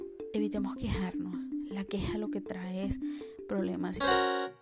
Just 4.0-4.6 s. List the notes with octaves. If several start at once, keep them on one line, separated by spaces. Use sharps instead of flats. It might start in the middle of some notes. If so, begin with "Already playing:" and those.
C#4 F#4 A#4 C5